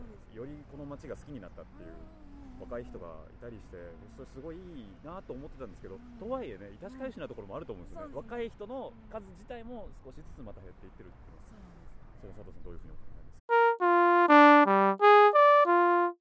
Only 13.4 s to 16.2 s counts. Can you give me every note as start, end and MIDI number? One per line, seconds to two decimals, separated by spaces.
13.50 13.71 70
13.81 14.27 65
14.29 14.64 62
14.66 14.91 55
15.02 15.28 68
15.34 15.66 74
15.66 16.08 65